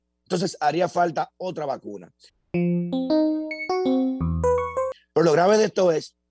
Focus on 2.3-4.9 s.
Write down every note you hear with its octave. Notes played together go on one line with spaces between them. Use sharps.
F3
C4
D#4
C#7
F#4
C4
E2
B4
C#6
C5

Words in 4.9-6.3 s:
Pero lo grave de esto es,